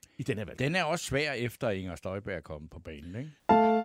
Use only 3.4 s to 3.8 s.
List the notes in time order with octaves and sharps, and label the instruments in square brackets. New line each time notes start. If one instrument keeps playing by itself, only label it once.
[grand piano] A3 [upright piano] F5 A5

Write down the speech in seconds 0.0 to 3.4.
i den her valg. Den er også svær, efter Inger Støjberg er kommet på banen, ikke?